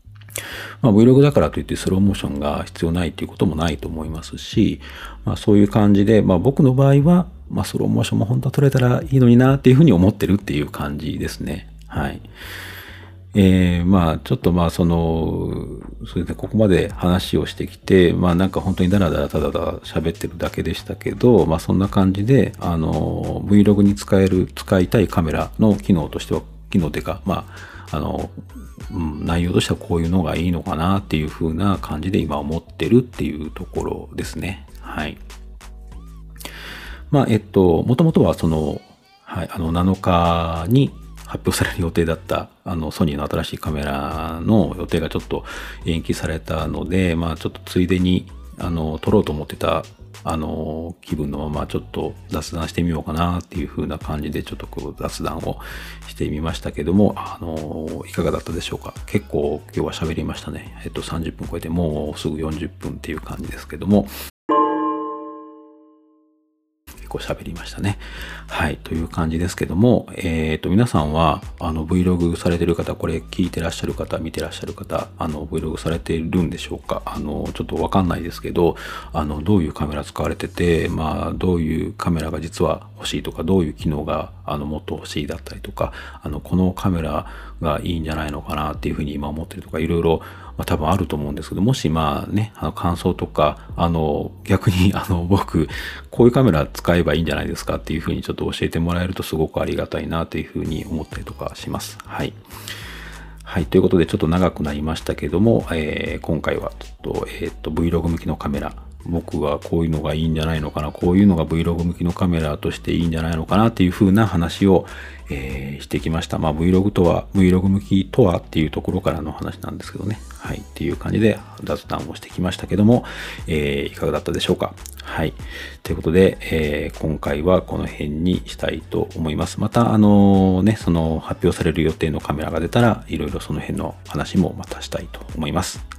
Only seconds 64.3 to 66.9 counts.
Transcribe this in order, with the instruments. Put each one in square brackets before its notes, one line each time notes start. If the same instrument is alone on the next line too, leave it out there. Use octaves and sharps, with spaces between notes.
[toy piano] D#4 A4 D5 C6